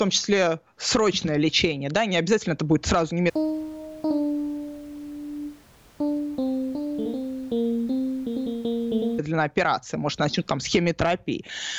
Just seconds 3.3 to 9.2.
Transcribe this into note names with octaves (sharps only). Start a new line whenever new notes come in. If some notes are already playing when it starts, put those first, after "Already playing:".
D#4
D#4
D4
D4
C4
D4
A3
A#3
C4
A#3
C4
A#3
C4
A#3
A#3
A3
A#3